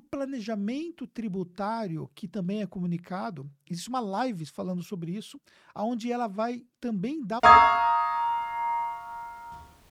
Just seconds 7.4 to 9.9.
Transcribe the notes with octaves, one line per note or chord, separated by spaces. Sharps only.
F5 A#5 C#6 D#6 E6 G#6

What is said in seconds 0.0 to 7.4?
planejamento tributário, que também é comunicado, existe uma live falando sobre isso, onde ela vai também dar